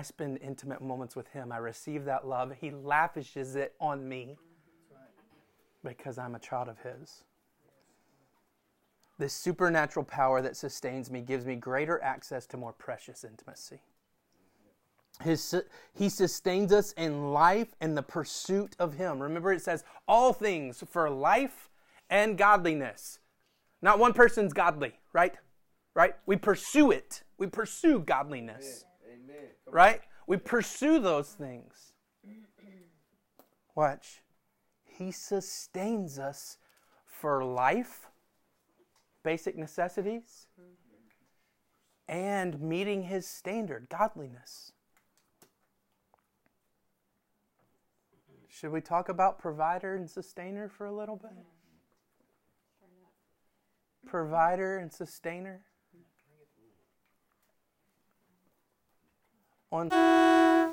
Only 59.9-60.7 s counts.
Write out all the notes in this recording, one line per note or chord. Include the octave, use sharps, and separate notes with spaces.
E4 F#4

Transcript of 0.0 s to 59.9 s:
spend intimate moments with Him, I receive that love. He lavishes it on me because I'm a child of His. This supernatural power that sustains me gives me greater access to more precious intimacy. His, he sustains us in life and the pursuit of Him. Remember, it says all things for life and godliness. Not one person's godly, right? Right? We pursue it. We pursue godliness, Amen. Come right? We pursue those things. Watch. He sustains us for life, basic necessities, and meeting his standard, godliness. Should we talk about provider and sustainer for a little bit? Provider and sustainer. On